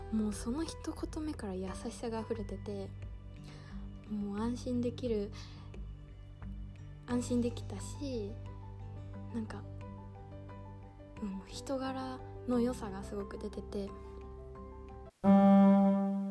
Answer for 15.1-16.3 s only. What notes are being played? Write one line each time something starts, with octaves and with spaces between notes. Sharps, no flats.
G3